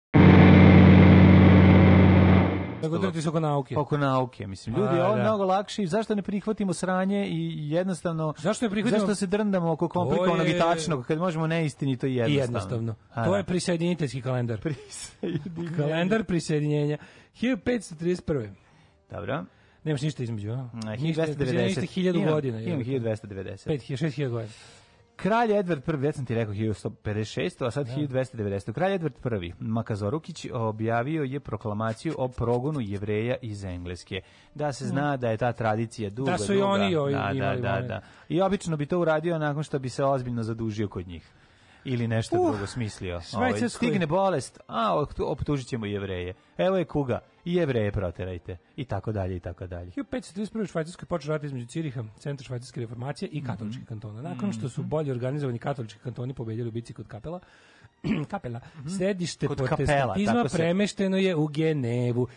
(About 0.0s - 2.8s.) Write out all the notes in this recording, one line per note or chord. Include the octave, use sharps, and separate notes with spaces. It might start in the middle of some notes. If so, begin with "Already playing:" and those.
F#2 A#2 D3 D#3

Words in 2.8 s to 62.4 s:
nego drndati se oko nauke. Oko nauke, mislim. Ljudi, A, ovo je da. mnogo lakše i zašto ne prihvatimo sranje i jednostavno... Zašto ne prihvatimo- Zašto se drndamo oko komplikovanog je- i tačnog, kad možemo neistinito i jednostavno? jednostavno. A, To da. je prisjediniteljski kalendar. Prisjedinjenje. Kalendar prisjedinjenja. 1531. Dobro. Nemaš ništa između, a? Na Ništa, 1290. prisjedinjenje ste 1000 Imam- godina. Imam jebi ga. 1290. 5, 6000 godina. Kralj Edvard I, već sam ti rekao 1156, a sad 1290. Kralj Edvard I, Makazorukić, objavio je proklamaciju o progonu jevreja iz Engleske. Da se zna da je ta tradicija duga, Da su i duga. oni ovi da, da, da, moment. da. I obično bi to uradio nakon što bi se ozbiljno zadužio kod njih. Ili nešto Uh, drugo smislio. Ovaj, stigne bolest, a optu- optužit ćemo jevreje. Evo je kuga, i jevreje proterajte. I tako dalje, i tako dalje. 1531. u Švajcarskoj počeo rat između Ciriha, centra švajcarske reformacije i katoličkih Mhm. kantona. Nakon što su bolje organizovani katolički kantoni pobedili u bici kod Kapela, Kapela, sedište Mhm. Kod Kapela, protestantizma tako se- premešteno je u Genevu.